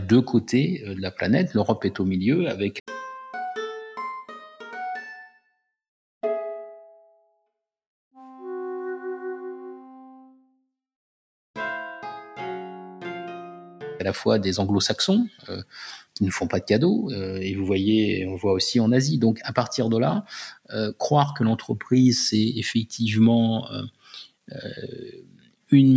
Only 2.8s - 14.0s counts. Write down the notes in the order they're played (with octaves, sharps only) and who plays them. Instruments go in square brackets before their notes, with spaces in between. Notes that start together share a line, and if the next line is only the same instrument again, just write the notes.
[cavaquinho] C5
F#5
A4
C6
D#5
A#4
F#5
A5
[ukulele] G#4 E5
[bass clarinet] C4
[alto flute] F#4
[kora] E4 C5 E5 F5
G#4
F#3 C#4 F5
F3 F5
D#5
D3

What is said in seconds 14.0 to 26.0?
à la fois des anglo-saxons euh, qui ne font pas de cadeaux, et vous voyez, on voit aussi en Asie. Donc à partir de là, croire que l'entreprise c'est effectivement une